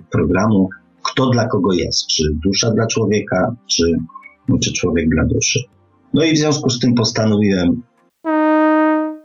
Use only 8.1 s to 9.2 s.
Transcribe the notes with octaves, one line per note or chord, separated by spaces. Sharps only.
D#4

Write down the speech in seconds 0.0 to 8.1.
programu. Kto dla kogo jest? Czy dusza dla człowieka, czy, czy człowiek dla duszy? No i w związku z tym postanowiłem,